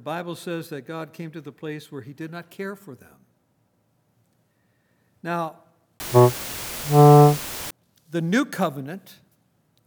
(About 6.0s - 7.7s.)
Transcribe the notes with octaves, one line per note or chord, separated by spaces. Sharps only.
B2
D3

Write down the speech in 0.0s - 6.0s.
Bible says that God came to the place where he did not care for them. Now,